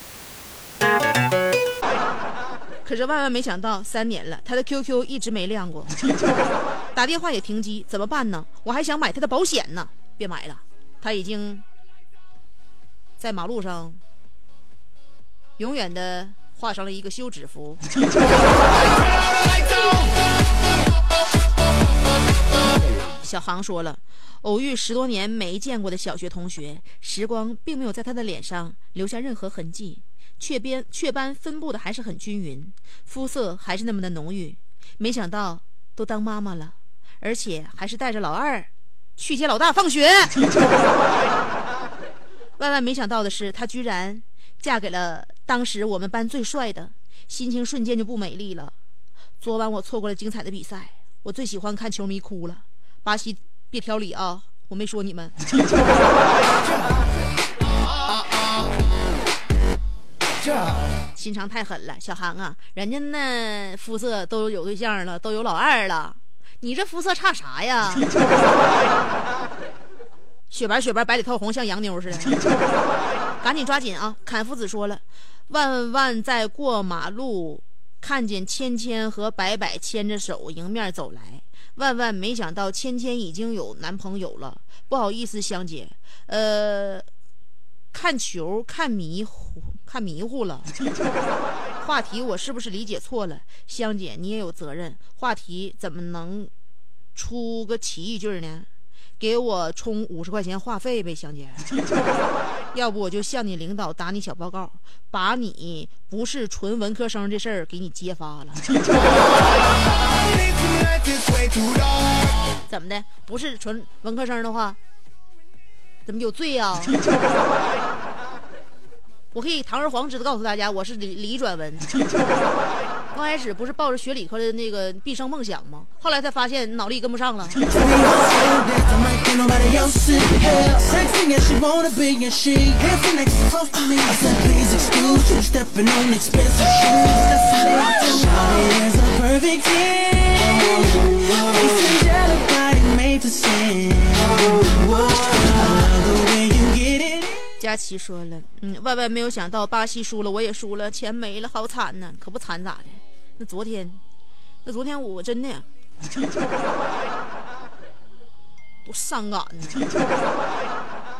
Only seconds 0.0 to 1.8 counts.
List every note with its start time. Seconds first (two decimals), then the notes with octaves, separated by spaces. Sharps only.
0.81 G#3 A#3
1.00 A2 D4
1.15 B2 A5
1.32 F#3
1.53 B4
1.66 B4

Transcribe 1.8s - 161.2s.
可是万万没想到，三年了，他的 QQ 一直没亮过，打电话也停机，怎么办呢？我还想买他的保险呢，别买了，他已经在马路上永远的画上了一个休止符。小航说了，偶遇十多年没见过的小学同学，时光并没有在他的脸上留下任何痕迹，雀边雀斑分布的还是很均匀，肤色还是那么的浓郁。没想到都当妈妈了，而且还是带着老二去接老大放学。万万没想到的是，他居然嫁给了当时我们班最帅的，心情瞬间就不美丽了。昨晚我错过了精彩的比赛，我最喜欢看球迷哭了。巴西别挑理啊，我没说你们。心肠太狠了，小韩啊，人家那肤色都有对象了，都有老二了，你这肤色差啥呀？雪白雪白，白里透红，像洋妞似的。赶紧抓紧啊！侃夫子说了，万万在过马路看见芊芊和白白牵着手迎面走来，万万没想到芊芊已经有男朋友了。不好意思，香姐，呃，看球看迷糊，看迷糊了。话题我是不是理解错了？香姐，你也有责任。话题怎么能出个奇异句呢？给我充五十块钱话费呗，香姐。要不我就向你领导打你小报告，把你不是纯文科生这事儿给你揭发了。怎么的？不是纯文科生的话，怎么有罪呀、我可以堂而皇之的告诉大家，我是理理转文。刚开始不是抱着学理科的那个毕生梦想吗？后来才发现脑力跟不上了。So dancing like ain't nobody else in here. Sexy as she wanna be, and she dancing next to close to me. I said, please excuse you, stepping on expensive shoes. That's it. Shawty is a perfect ten. It's angelic body made to sin. I love the way you get it. 佳琪说了，嗯，万万没有想到巴西输了，我也输了，钱没了，好惨呐！可不惨咋的？那昨天，那昨天我真的呀，多伤感呢。